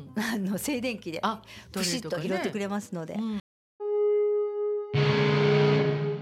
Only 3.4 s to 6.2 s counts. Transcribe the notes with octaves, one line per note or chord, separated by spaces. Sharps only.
G#4
D3 G#3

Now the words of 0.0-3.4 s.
の静電気でプシッと拾ってくれますので、